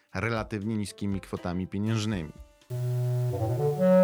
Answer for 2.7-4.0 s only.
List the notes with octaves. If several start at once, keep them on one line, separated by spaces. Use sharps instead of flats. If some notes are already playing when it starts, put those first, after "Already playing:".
Already playing: B2
G2
A2
B2
D3
F#3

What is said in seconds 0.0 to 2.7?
relatywnie niskimi kwotami pieniężnymi.